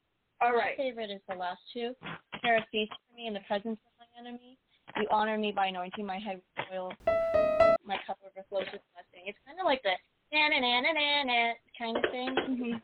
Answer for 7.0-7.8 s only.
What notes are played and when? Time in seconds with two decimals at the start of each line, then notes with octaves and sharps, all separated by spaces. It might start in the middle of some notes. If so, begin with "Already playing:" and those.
7.07 E5
7.34 D#5
7.60 E5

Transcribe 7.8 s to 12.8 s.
My cup overflows with blessing. It's kind of like the na na na na na na kind of thing.